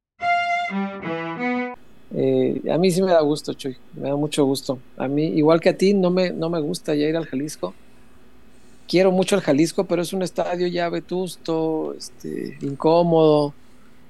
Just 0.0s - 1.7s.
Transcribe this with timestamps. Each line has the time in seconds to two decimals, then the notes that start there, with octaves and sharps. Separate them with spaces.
0.22 F5
0.72 G3
1.03 E3
1.39 B3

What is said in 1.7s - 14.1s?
Eh, a mí sí me da gusto, Chuy, me da mucho gusto. A mí, igual que a ti, no me, no me gusta ya ir al Jalisco. Quiero mucho el Jalisco, pero es un estadio ya vetusto, este, incómodo,